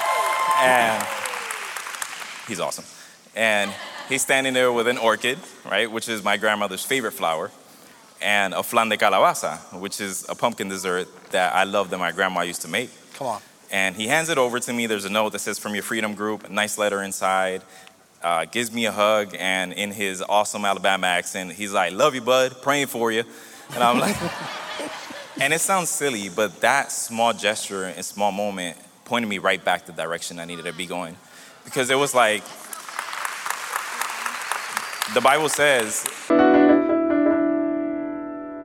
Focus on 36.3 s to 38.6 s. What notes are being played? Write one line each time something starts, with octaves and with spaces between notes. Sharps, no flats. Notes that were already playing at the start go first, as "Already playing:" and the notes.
Already playing: B3 D4 E4
F#4
D4
E4
E4
D4
E4
D4